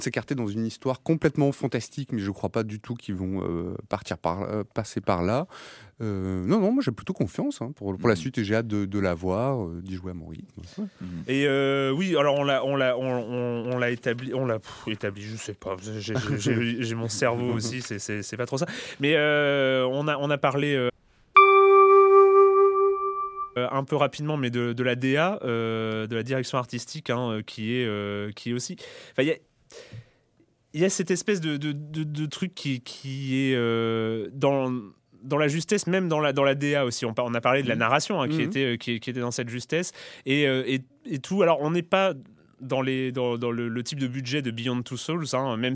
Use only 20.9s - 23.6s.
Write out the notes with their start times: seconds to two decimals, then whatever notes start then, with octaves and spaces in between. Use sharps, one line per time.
21.36 G4 D6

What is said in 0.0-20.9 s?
de s'écarter dans une histoire complètement fantastique, mais je crois pas du tout qu'ils vont partir par, passer par là. Euh, non, non, moi j'ai plutôt confiance hein, pour, pour la Mhm. suite et j'ai hâte de, de la voir, euh, d'y jouer à mon rythme. Ouais. Et euh, oui, alors on l'a, on l'a, on, on- on l'a établi, on l'a établi, je sais pas. J'ai, mon cerveau aussi, c'est, pas trop ça. Mais on a, on a parlé